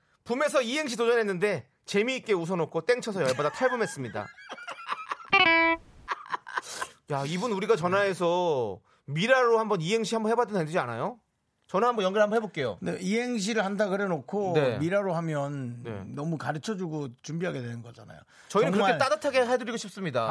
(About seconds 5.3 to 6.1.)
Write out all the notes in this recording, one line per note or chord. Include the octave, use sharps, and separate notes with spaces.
G4
F#4
E4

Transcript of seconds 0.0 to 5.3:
붐에서 이행시 도전했는데 재미있게 웃어놓고 땡쳐서 열받아 탈붐했습니다.